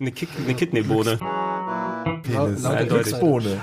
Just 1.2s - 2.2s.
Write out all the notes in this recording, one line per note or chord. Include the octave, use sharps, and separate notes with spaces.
E3 F#3 G#3 C#4 G#4 B4
A#2 A#3 E4 B4
E3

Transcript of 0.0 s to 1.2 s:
Kick, eine Kidneybohne.